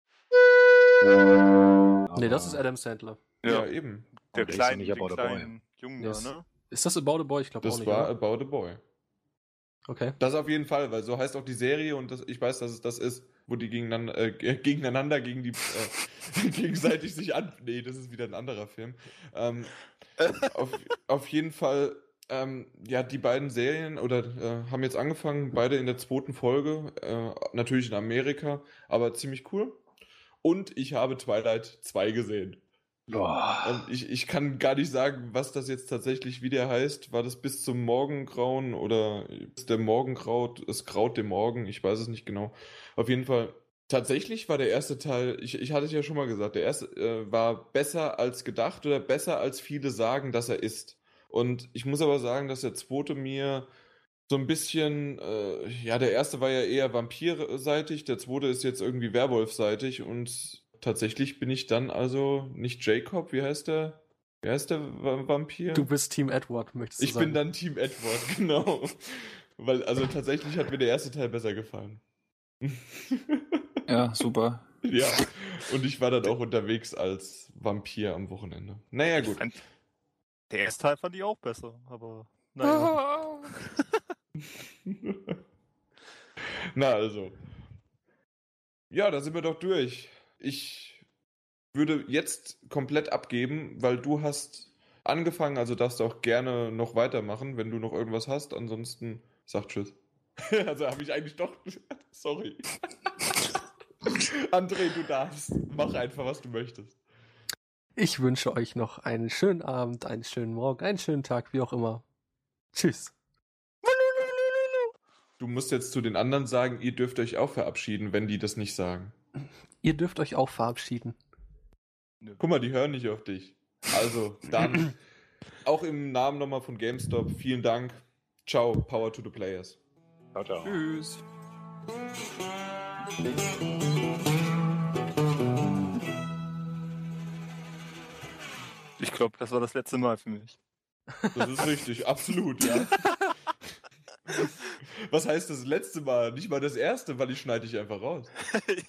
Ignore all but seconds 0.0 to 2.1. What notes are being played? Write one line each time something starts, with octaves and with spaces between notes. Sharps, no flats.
B4
G2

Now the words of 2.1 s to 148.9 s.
Aber Nee, das ist Adam Sandler. Ja, eben. Der der ist kleine, nicht About a Boy. Jungen Yes. da, ne? Ist das About a Boy? Ich glaube auch Das nicht. war oder? About a Boy. Okay. Das auf jeden Fall, weil so heißt auch die Serie und das, ich weiß, dass es das ist, wo die gegeneinander, äh, ge- gegeneinander gegen die äh, gegenseitig sich an. Nee, das ist wieder ein anderer Film. Ähm, auf, auf jeden Fall, ähm, ja, die beiden Serien oder äh, haben jetzt angefangen, beide in der zweiten Folge, äh, natürlich in Amerika, aber ziemlich cool. Und ich habe Twilight 2 gesehen. Und ich, ich kann gar nicht sagen, was das jetzt tatsächlich wieder heißt. War das bis zum Morgengrauen oder ist der Morgenkraut, es graut dem Morgen? Ich weiß es nicht genau. Auf jeden Fall, tatsächlich war der erste Teil, ich, ich hatte es ja schon mal gesagt, der erste äh, war besser als gedacht oder besser als viele sagen, dass er ist. Und ich muss aber sagen, dass der zweite mir so ein bisschen, äh, ja, der erste war ja eher vampirseitig, der zweite ist jetzt irgendwie werwolfseitig und tatsächlich bin ich dann also nicht Jacob, wie heißt der? Wie heißt der Vampir? Du bist Team Edward, möchtest du ich sagen. Ich bin dann Team Edward, genau. Weil, also tatsächlich hat mir der erste Teil besser gefallen. ja, super. Ja, und ich war dann auch unterwegs als Vampir am Wochenende. Naja, gut. Der erste Teil fand ich auch besser, aber naja. Na also. Ja, da sind wir doch durch ich würde jetzt komplett abgeben, weil du hast angefangen, also darfst du auch gerne noch weitermachen, wenn du noch irgendwas hast. Ansonsten sag Tschüss. also habe ich eigentlich doch. Sorry. André, du darfst. Mach einfach, was du möchtest. Ich wünsche euch noch einen schönen Abend, einen schönen Morgen, einen schönen Tag, wie auch immer. Tschüss. Du musst jetzt zu den anderen sagen, ihr dürft euch auch verabschieden, wenn die das nicht sagen. Ihr dürft euch auch verabschieden. Guck mal, die hören nicht auf dich. Also, dann auch im Namen nochmal von GameStop, vielen Dank. Ciao, Power to the Players. Ciao, ciao. Tschüss. Ich glaube, das war das letzte Mal für mich. Das ist richtig, absolut, ja. Was heißt das letzte Mal? Nicht mal das erste, weil ich schneide dich einfach raus.